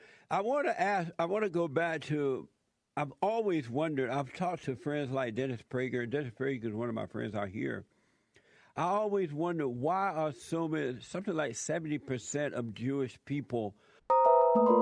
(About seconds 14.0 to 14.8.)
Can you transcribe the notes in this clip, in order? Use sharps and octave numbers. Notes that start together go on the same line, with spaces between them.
C5 A#5 D#6
B4 E5 G#5 A#5
A#5
A3 A#3 B4 D#6
F4 A#4 D5 B5 C6